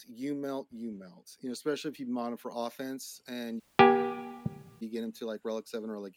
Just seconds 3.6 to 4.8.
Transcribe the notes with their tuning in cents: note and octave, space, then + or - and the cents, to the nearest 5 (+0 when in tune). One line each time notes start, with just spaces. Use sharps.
A#3 +45 G4 +0 G#5 +0